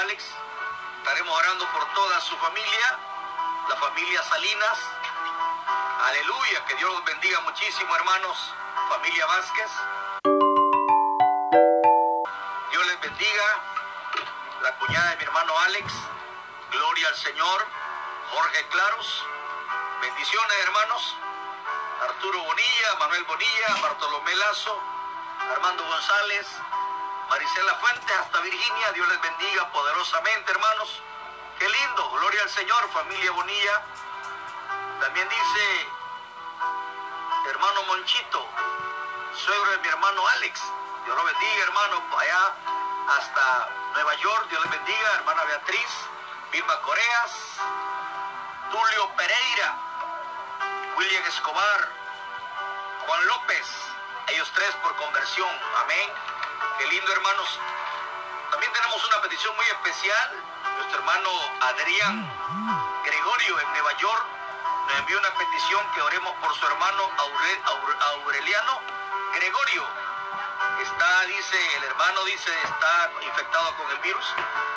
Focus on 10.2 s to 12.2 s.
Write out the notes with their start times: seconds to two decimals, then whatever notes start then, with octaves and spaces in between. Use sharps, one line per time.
10.25 D4 G4 D5 D6
10.41 C6
10.56 C6
10.73 B5
10.89 A5
11.20 F#5
11.52 E4 B4 D5 F#5
11.84 A5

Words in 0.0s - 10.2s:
Alex. Estaremos orando por toda su familia, la familia Salinas. Aleluya, que Dios los bendiga muchísimo, hermanos. Familia Vázquez.